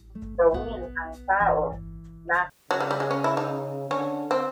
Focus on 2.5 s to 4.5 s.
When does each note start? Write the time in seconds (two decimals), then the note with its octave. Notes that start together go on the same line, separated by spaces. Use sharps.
2.71 C#3 F#3
2.80 G3
2.91 G3
3.00 G#3
3.11 C#4
3.24 E4
3.37 D#4
3.90 D3 C#4
4.31 C4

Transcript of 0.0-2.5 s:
gawin ang tao na